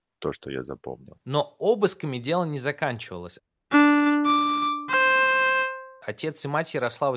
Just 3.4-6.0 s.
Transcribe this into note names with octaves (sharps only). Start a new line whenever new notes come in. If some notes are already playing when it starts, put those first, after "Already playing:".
D4
D6
C5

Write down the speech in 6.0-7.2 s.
Отец и мать Ярослава